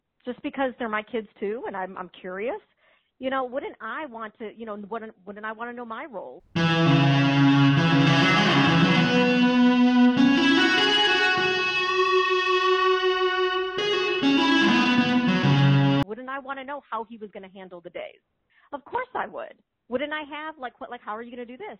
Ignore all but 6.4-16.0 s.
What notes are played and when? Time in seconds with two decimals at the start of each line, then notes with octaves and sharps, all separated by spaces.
6.56 E3
6.86 C#3
7.77 E3
7.92 C#3
8.07 E3
8.22 F#3
8.37 G#3
8.52 C#3
8.67 E3
8.82 F#3
8.96 B3
10.17 C#4
10.37 E4
10.57 F#4
10.77 G#4
11.07 F#4
11.38 F#4
13.78 G#4
13.93 F#4
14.23 C#4
14.38 E4
14.61 G#3
14.68 B3
14.98 B3
15.28 F#3
15.43 C#3